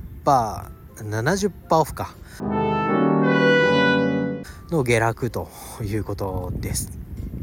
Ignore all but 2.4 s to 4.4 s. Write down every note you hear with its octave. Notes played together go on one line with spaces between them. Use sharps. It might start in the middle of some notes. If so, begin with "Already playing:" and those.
Already playing: E2 C3 D#3 G#3 B3
A4
D#3 G3 A#3 C#4 F#4
B4
F#2 D3 G3 A#3 C#4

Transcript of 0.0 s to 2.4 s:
70%オフか